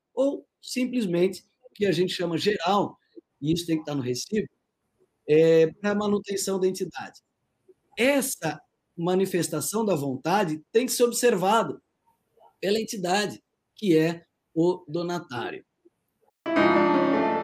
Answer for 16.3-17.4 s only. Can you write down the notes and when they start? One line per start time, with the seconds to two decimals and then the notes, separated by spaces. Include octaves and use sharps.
16.46 E4
16.56 G#2 F3 D#4
16.76 D4
16.94 C#4
17.13 A3